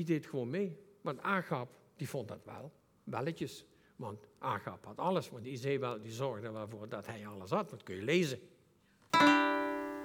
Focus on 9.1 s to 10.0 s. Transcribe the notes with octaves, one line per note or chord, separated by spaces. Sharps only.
E4
D4
G4